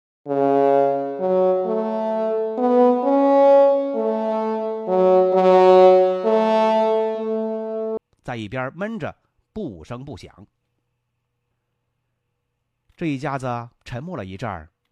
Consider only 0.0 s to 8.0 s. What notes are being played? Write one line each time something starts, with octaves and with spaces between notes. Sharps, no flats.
C#3
F#3
A3
B3
C#4
A3
F#3
F#3
A3
A3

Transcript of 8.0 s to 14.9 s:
在一边闷着，不声不响。这一家子沉默了一阵儿，